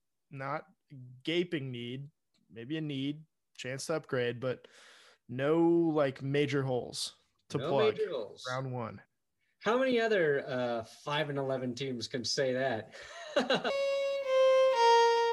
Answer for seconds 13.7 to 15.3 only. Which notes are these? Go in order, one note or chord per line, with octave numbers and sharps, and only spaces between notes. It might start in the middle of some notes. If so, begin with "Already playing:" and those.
Already playing: C#5
C5
A#4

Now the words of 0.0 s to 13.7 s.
not gaping need, maybe a need, chance to upgrade, but no like major holes to No plug. holes. Round one. How many other uh, five and eleven teams can say that?